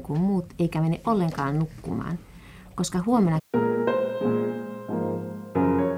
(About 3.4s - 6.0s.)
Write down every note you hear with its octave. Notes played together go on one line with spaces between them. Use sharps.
A#2 G#3 A#4
C5
A#2 G#3
G#2 F3 A#3
F#2 C#3 F3 A#4
C#5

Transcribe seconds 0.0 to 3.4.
kuin muut, eikä mene ollenkaan nukkumaan– koska huomenna